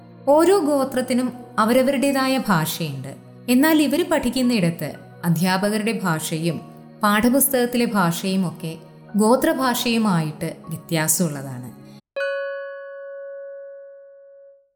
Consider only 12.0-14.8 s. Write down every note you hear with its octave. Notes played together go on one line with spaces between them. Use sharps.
C#5 F#6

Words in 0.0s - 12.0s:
ഓരോ ഗോത്രത്തിനും അവരവരുടേതായ ഭാഷയുണ്ട്. എന്നാൽ ഇവർ പഠിക്കുന്നിടത്ത് അധ്യാപകരുടെ ഭാഷയും പാഠപുസ്തകത്തിലെ ഭാഷയും ഒക്കെ ഗോത്രഭാഷയുമായിട്ട് വ്യത്യാസമുള്ളതാണ്.